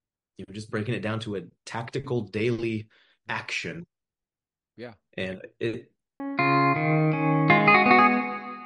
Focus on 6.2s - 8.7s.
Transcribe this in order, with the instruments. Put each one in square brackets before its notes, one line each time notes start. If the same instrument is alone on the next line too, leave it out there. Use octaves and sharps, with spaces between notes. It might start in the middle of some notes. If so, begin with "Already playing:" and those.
Already playing: [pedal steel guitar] C#4
C#3 F4
D#3
C#4
G#3 F4
G#4
F#4
B3 F#4
G#4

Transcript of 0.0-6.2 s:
you know, just breaking it down to a tactical daily action. Yeah. And it